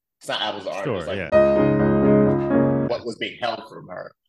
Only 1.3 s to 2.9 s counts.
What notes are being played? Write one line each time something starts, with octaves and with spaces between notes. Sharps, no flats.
C#2 D#5
C#3 G#3 D#4
C#2
C#3 G#3 D#4
C#2
C#3 A#3 C#4